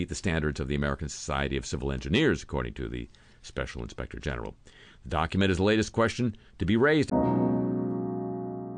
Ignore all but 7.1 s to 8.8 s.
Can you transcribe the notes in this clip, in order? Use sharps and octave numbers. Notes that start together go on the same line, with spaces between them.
C#2 B2 F#3 B3 D#4